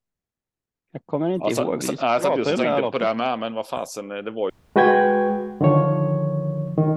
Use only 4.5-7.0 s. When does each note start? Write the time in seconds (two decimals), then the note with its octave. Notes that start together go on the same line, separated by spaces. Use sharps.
4.76 G#3 F#4 B4 G5 G#6
5.61 D3 D#3 F3 C#5
6.78 D#3